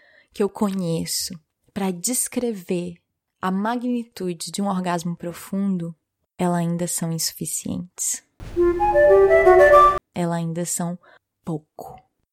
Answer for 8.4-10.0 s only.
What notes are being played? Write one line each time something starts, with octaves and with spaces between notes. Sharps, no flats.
F4
G#5
D5
G4
E5
F#4
D5
D6